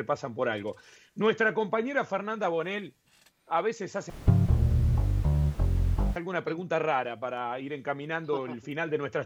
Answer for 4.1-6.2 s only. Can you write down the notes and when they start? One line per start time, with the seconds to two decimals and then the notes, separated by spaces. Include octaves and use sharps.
4.28 G2 C3 F3
4.48 E1 D2 A#2
4.97 G1
5.25 D2
5.59 F1
5.98 G1 G2